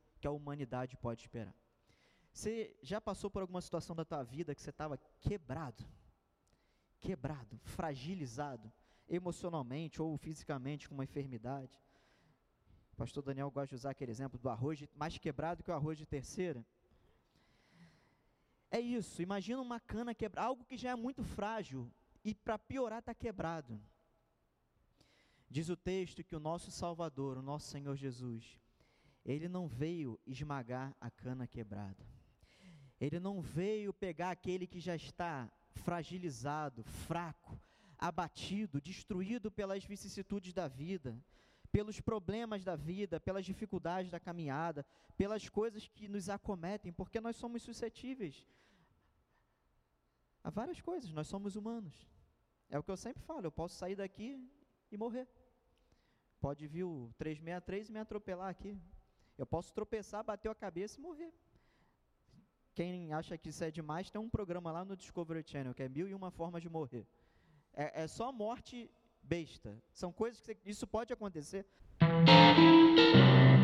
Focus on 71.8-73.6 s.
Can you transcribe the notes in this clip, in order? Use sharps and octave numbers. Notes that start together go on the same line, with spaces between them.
E3
D4 A4 C5 F5 G#5 A#5
E4
A#4 A5
C3 F#3 G3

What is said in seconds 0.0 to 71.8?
que a humanidade pode esperar. Você já passou por alguma situação da tua vida que você estava quebrado, quebrado, fragilizado, emocionalmente ou fisicamente com uma enfermidade. O pastor Daniel gosta de usar aquele exemplo do arroz de, mais quebrado que o arroz de terceira. É isso, imagina uma cana quebrada, algo que já é muito frágil e para piorar está quebrado. Diz o texto que o nosso Salvador, o nosso Senhor Jesus, ele não veio esmagar a cana quebrada. Ele não veio pegar aquele que já está fragilizado, fraco, abatido, destruído pelas vicissitudes da vida, pelos problemas da vida, pelas dificuldades da caminhada, pelas coisas que nos acometem, porque nós somos suscetíveis a várias coisas, nós somos humanos. É o que eu sempre falo, eu posso sair daqui e morrer. Pode vir o 363 e me atropelar aqui. Eu posso tropeçar, bater a cabeça e morrer. Quem acha que isso é demais, tem um programa lá no Discovery Channel, que é Mil e Uma Formas de Morrer. É, é só morte besta. São coisas que isso pode acontecer.